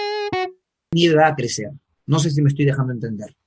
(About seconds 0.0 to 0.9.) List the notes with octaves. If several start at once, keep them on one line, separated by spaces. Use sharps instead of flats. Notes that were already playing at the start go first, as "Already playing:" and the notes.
Already playing: G#4
F#4